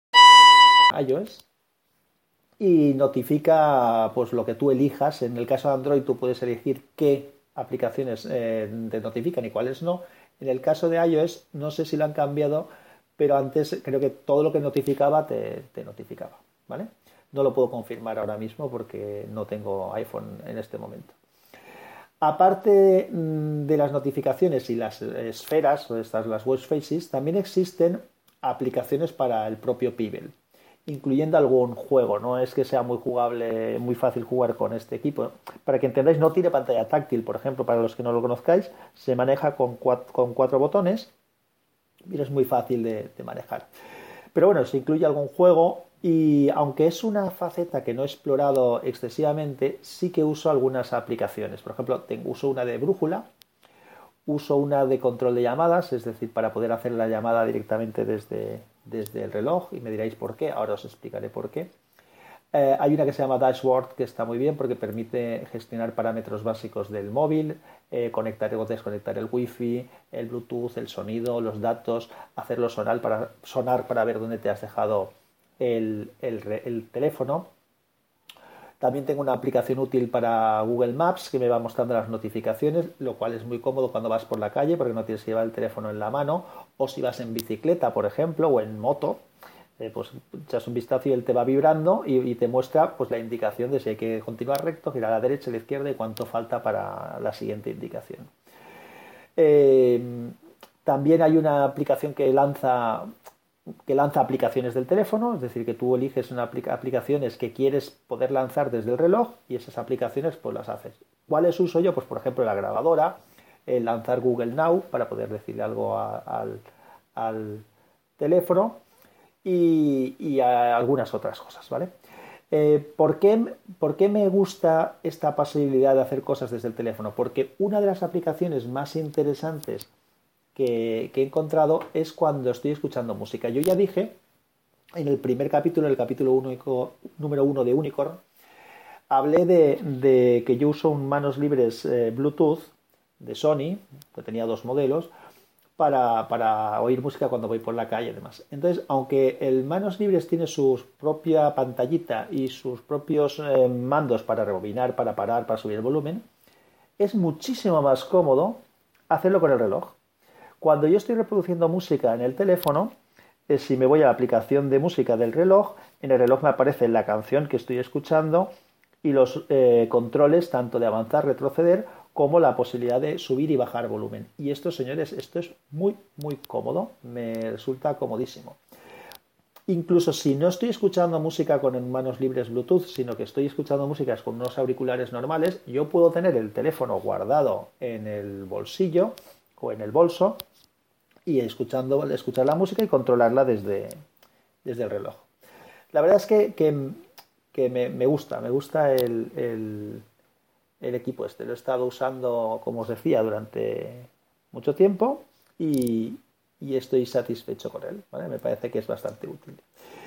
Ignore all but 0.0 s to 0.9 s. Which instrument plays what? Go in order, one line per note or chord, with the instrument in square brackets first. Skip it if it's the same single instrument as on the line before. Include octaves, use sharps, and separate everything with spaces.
[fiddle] B5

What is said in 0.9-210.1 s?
iOS y notifica pues lo que tú elijas. En el caso de Android tú puedes elegir qué aplicaciones eh, te notifican y cuáles no. En el caso de iOS no sé si lo han cambiado, pero antes creo que todo lo que notificaba te, notificaba, ¿vale? No lo puedo confirmar ahora mismo porque no tengo iPhone en este momento. Aparte mm, de las notificaciones y las esferas, o estas las watch faces, también existen aplicaciones para el propio Pibel incluyendo algún juego. No es que sea muy jugable, muy fácil jugar con este equipo. Para que entendáis, no tiene pantalla táctil, por ejemplo, para los que no lo conozcáis, se maneja con cuatro, botones y es muy fácil de, manejar. Pero bueno, se incluye algún juego y aunque es una faceta que no he explorado excesivamente, sí que uso algunas aplicaciones. Por ejemplo, tengo, uso una de brújula, uso una de control de llamadas, es decir, para poder hacer la llamada directamente desde, desde el reloj y me diréis por qué, ahora os explicaré por qué. Eh, hay una que se llama Dashboard que está muy bien porque permite gestionar parámetros básicos del móvil, eh, conectar o desconectar el wifi, el bluetooth, el sonido, los datos, hacerlo sonar para, sonar para ver dónde te has dejado el, el teléfono. También tengo una aplicación útil para Google Maps que me va mostrando las notificaciones, lo cual es muy cómodo cuando vas por la calle porque no tienes que llevar el teléfono en la mano o si vas en bicicleta, por ejemplo, o en moto, eh, pues echas un vistazo y él te va vibrando y, te muestra pues la indicación de si hay que continuar recto, girar a la derecha, a la izquierda y cuánto falta para la siguiente indicación. Eh, también hay una aplicación que lanza que lanza aplicaciones del teléfono, es decir, que tú eliges aplicaciones que quieres poder lanzar desde el reloj y esas aplicaciones pues las haces. ¿Cuáles uso yo? Pues por ejemplo la grabadora, el lanzar Google Now para poder decirle algo al, teléfono y, algunas otras cosas, ¿vale? Eh, ¿por, qué, ¿Por qué me gusta esta posibilidad de hacer cosas desde el teléfono? Porque una de las aplicaciones más interesantes que, he encontrado es cuando estoy escuchando música. Yo ya dije en el primer capítulo, el capítulo único, número uno de Unicorn, hablé de, que yo uso un manos libres eh, Bluetooth de Sony, que tenía dos modelos, para, oír música cuando voy por la calle y demás. Entonces, aunque el manos libres tiene su propia pantallita y sus propios eh, mandos para rebobinar, para parar, para subir el volumen, es muchísimo más cómodo hacerlo con el reloj. Cuando yo estoy reproduciendo música en el teléfono, eh, si me voy a la aplicación de música del reloj, en el reloj me aparece la canción que estoy escuchando y los eh, controles tanto de avanzar, retroceder, como la posibilidad de subir y bajar volumen. Y esto, señores, esto es muy, muy cómodo, me resulta comodísimo. Incluso si no estoy escuchando música con manos libres Bluetooth, sino que estoy escuchando música con unos auriculares normales, yo puedo tener el teléfono guardado en el bolsillo o en el bolso y escuchando, escuchar la música y controlarla desde, desde el reloj. La verdad es que, que me, gusta, me gusta el, el, equipo este. Lo he estado usando, como os decía, durante mucho tiempo y, estoy satisfecho con él. Me parece que es bastante útil.